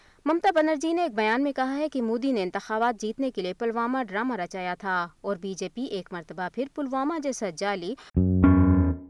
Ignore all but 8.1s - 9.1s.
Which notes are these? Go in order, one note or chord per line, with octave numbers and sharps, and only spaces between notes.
F#2
E2 C#4